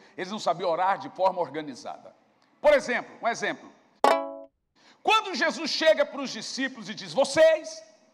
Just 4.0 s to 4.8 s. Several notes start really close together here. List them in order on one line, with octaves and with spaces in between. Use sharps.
C#4 F#4 E4